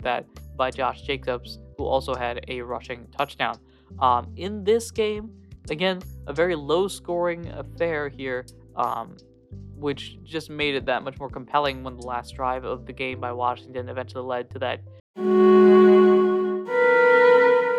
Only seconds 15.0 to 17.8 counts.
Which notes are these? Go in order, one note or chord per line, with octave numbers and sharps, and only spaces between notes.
G#3 F#4
A#4 B4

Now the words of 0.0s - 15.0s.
that by Josh Jacobs, who also had a rushing touchdown. Um, in this game, again, a very low scoring affair here, um, which just made it that much more compelling when the last drive of the game by Washington eventually led to that,